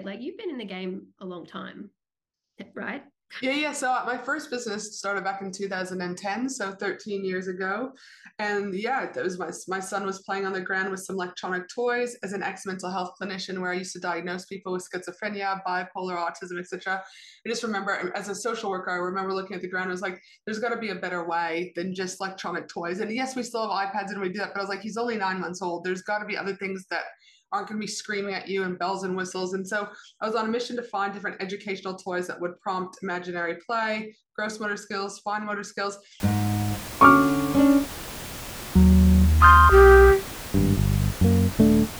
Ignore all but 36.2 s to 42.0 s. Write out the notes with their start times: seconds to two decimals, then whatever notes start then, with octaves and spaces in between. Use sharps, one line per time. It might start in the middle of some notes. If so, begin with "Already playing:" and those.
36.23 G#2
37.01 D3 C#4 C#6 D6 F6
37.54 C#4 D4
38.75 D#2 F#3
39.42 C6 D#6 F6 G6
39.71 B1 G4
40.54 G#1 G2
40.77 G1
41.21 F#2 A#3
41.59 D#1 A3 D4